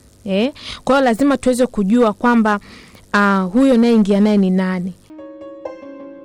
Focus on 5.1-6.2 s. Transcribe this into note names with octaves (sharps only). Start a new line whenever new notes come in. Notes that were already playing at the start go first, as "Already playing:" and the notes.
Already playing: D#4
C#5
C#5
C5
C#4
C#4